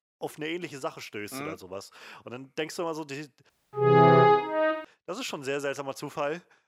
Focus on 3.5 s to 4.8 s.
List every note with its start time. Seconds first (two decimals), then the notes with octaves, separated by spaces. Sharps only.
3.75 C3 E3 G#4
4.41 D#4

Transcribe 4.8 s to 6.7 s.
das ist schon ein sehr seltsamer Zufall.